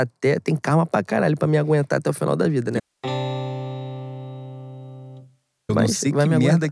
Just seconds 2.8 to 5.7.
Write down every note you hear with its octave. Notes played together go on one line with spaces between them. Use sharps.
C3 D4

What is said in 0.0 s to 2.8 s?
até. Tem karma pra caralho pra me aguentar até o final da vida, né?